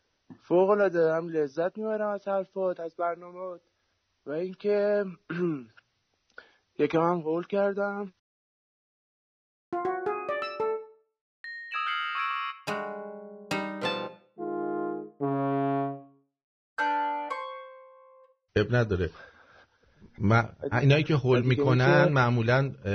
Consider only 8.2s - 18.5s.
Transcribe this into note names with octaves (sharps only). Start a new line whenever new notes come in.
F4
F#4
G#4
D5
E6
A4
A#6
D#6 E6 G#6 D7 E7 F#7
F6 G6 G#6 C7 C#7 F#7
C#6 E6 G#6 D7
D6
G3 G#3 F#4
G3 D#4
B2 F3 A5
D#3 G#3 F4
C#3
B3 D4 F6 G6
C5 C#6